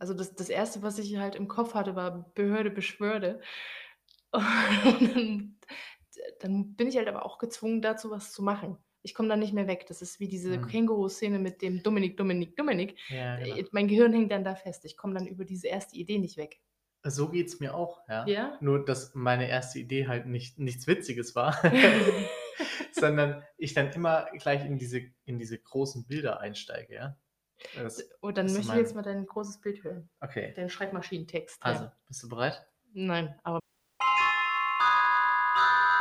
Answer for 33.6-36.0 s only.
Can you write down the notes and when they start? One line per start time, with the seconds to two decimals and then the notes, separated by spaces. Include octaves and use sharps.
34.00 G#5 C6 E6 C7 F7
34.17 C#6 E6 A6 D#7
34.80 B5 D#6 F#6 G#6
35.55 B5 D#6 E6 F#6 G6 A6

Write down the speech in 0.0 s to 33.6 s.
also, das das 1., was ich halt im Kopf hatte, war Behörde, Beschwörde. Und dann dann bin ich halt aber auch gezwungen, dazu was zu machen. Ich komme da nicht mehr weg. Das ist wie diese Mhm. Känguru-Szene mit dem Dominik, Dominik, Dominik. Ja, genau. Äh, mein Gehirn hängt dann da fest. Ich komme dann über diese erste Idee nicht weg. So geht's mir auch, ja. Ja? Nur, dass meine erste Idee halt nicht nichts Witziges war, sondern ich dann immer gleich in diese in diese großen Bilder einsteige, ja. Das Oh, dann möchte ich mein jetzt mal dein großes Bild hören. Okay. Deinen Schreibmaschinentext, Also, ja. bist du bereit? Nein, aber